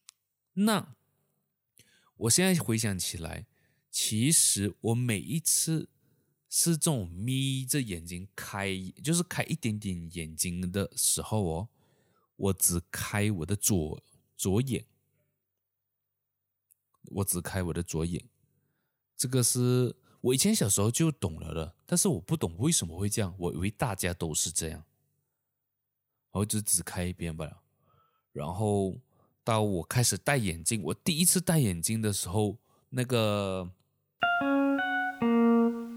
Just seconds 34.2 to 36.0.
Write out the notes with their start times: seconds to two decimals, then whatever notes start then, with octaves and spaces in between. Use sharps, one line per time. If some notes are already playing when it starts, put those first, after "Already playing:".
34.23 F5
34.41 C#4
34.78 F#5
35.22 A#3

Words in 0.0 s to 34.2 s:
那我现在回想起来，其实我每一次是这种眯着眼睛开，就是开一点点眼睛的时候哦，我只开我的左左眼。我只开我的左眼，这个是我以前小时候就懂了的，但是我不懂为什么会这样，我以为大家都是这样，我就只开一边吧。然后到我开始戴眼镜，我第一次戴眼镜的时候，那个